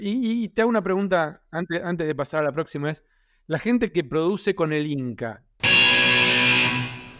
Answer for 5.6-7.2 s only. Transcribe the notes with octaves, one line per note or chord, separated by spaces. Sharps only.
B2 C#5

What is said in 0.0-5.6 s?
Y, te hago una pregunta antes, antes de pasar a la próxima. Es, la gente que produce con el Inca,